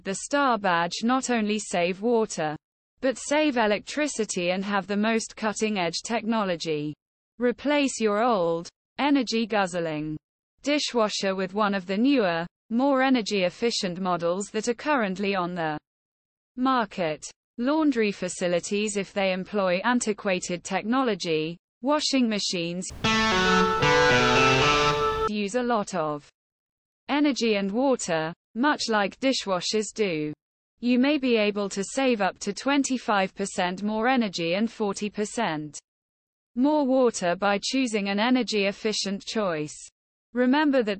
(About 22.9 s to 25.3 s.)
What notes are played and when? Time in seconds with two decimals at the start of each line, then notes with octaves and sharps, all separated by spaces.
23.05 A3
23.32 F#3
23.44 A4
23.82 D3 B4
24.09 B2
24.22 A4
24.35 C3
24.61 D3 A4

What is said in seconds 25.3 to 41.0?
use a lot of energy and water, much like dishwashers do you may be able to save up to 25% more energy and 40% more water by choosing an energy efficient choice. Remember that